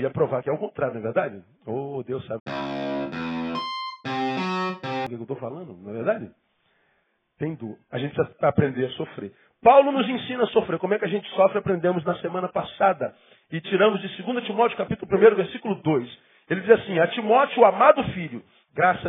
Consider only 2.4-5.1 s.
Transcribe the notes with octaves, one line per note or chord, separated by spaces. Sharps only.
C#2
E2
C6
C3
F#3
C3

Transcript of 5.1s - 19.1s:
o que eu estou falando, não é verdade? Tem dor. A gente precisa aprender a sofrer. Paulo nos ensina a sofrer. Como é que a gente sofre? Aprendemos na semana passada. E tiramos de 2 Timóteo, capítulo 1, versículo 2. Ele diz assim, a Timóteo, o amado filho, graça,